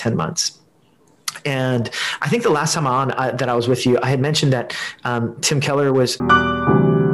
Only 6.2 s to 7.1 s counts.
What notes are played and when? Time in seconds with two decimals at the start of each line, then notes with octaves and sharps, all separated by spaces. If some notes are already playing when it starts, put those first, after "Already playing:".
Already playing: E2 B2 G3
6.29 D6 F#6
6.67 D2 C3 E3 G3